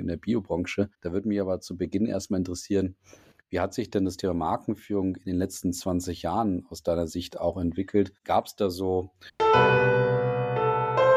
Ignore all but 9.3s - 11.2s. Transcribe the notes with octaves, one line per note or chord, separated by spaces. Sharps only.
A4
C2 B2 G3 B4
A4
C5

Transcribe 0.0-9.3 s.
in der Biobranche. Da würde mich aber zu Beginn erstmal interessieren, wie hat sich denn das Thema Markenführung in den letzten 20 Jahren aus deiner Sicht auch entwickelt? Gab es da so